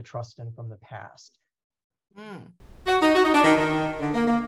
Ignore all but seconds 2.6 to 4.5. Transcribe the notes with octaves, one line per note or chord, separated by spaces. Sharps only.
F#4
D#4
F#4
D#4
D4
D#3
D#3
D3
A#3
A#3